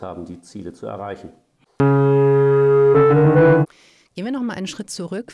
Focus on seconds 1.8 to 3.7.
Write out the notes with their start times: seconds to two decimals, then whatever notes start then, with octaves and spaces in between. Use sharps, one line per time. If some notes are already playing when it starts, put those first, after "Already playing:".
Already playing: C#3 G#4
2.94 C#3 A4
3.10 D3
3.15 A#4
3.25 D#3
3.35 E3 B4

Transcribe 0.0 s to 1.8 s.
haben, die Ziele zu erreichen.